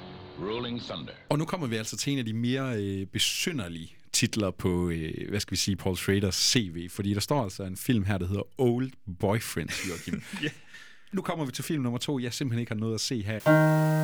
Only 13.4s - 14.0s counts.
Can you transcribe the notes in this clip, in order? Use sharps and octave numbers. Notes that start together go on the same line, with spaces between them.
D#3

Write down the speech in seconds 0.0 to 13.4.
Rolling Thunder. Og nu kommer vi altså til en af de mere øh, besynderlige titler på, øh, hvad skal vi sige, Paul Schraders CV, fordi der står altså en film her, der hedder Old Boyfriends, Joachim. yeah. Nu kommer vi til film nummer to, jeg simpelthen ikke har noget at se her